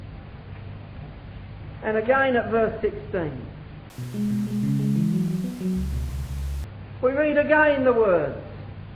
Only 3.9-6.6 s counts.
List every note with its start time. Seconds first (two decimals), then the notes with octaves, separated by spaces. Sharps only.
3.98 B2
4.14 G#3
4.30 B2
4.47 G#3
4.63 C#3
4.79 G#3
4.96 E3
5.12 F#3
5.28 F#3
5.44 B3
5.61 F#3
5.76 C#2
5.93 B2
6.09 C#2
6.25 C#2